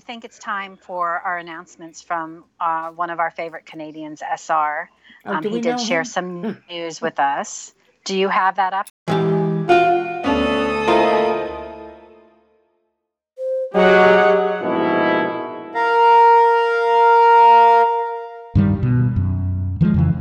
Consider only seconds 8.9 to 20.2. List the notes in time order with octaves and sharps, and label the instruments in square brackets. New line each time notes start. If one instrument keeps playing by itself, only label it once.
[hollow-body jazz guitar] E3 G#3 G4
[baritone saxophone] F4 [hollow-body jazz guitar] F#4 F#5
[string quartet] D2 A4 D#6 [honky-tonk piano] B3 C#4 D4
[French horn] A3 [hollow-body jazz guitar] A#3 E4 F4 [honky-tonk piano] A#4 C5 D#5
[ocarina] C5
[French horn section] F#3 [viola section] G4 F#5 [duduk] G#4 [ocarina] D#5
[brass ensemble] A#1 G#2 B2 E4
[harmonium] A#4 F5 A#5
[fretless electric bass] G2 D#3 G3
B2
F#2
D#3 F3 G3 G#3
F2 C#3 E3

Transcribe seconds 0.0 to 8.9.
think it's time for our announcements from uh, one of our favorite Canadians, SR. Oh, um, he did share him? some news with us. Do you have that up,